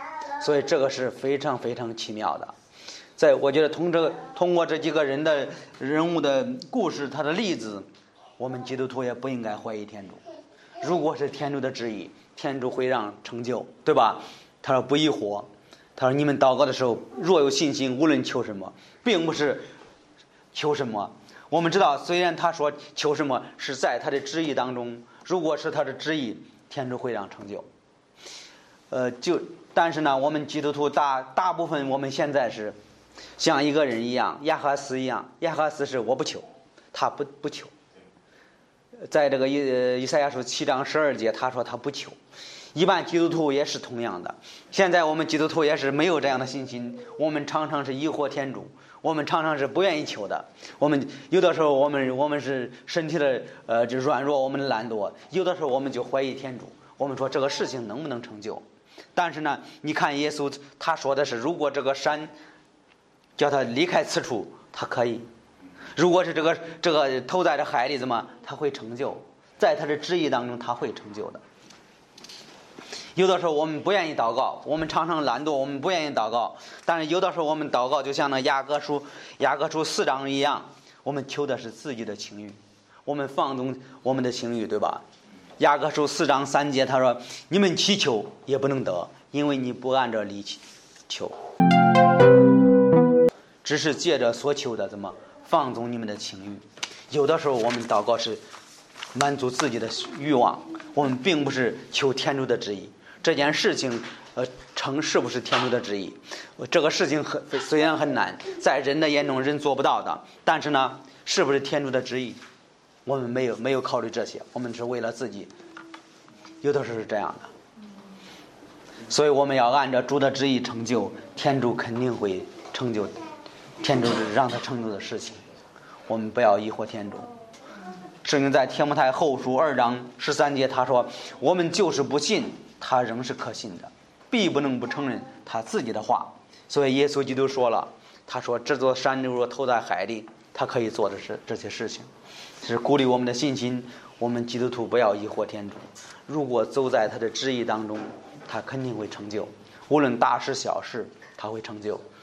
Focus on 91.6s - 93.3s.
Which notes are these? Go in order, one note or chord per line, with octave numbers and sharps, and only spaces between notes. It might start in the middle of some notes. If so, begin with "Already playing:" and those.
Already playing: C3 F3 A3 C4 G5
F5
C5
C3 G3 C4 B4
E3 B3